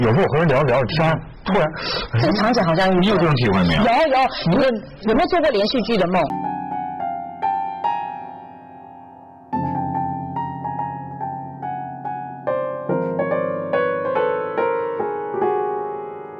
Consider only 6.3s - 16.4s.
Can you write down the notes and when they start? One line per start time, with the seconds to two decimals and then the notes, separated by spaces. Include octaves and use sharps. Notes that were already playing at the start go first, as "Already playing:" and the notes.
Already playing: F2 D3 F#3 G5 A5
6.43 F#5 G#5
6.71 F#5 G#5
7.00 F5 G5
7.42 G5 A5
7.84 G#5 A#5
9.53 F#1 F2 D3 F3 A5
9.63 G#5
9.75 G5 A5
9.94 G5 A5
10.36 A#5
10.64 G#5 A#5
10.79 G#5 A#5
11.11 G#5
11.21 G5 A5
11.62 F#5 G#5
12.05 F#5 G#5
12.47 C5 D5
12.89 G#1 G#2 F3 A#4 C5
13.19 C#5
13.31 C5 D5
13.73 B4 C#5
14.05 C5
14.15 A4 B4
14.58 A#4 C5
14.99 G#4 A#4
15.34 G4
15.42 F#4 G#4